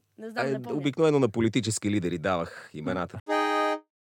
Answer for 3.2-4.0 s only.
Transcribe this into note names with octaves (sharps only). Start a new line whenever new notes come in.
D#4 G#4 D#5 G5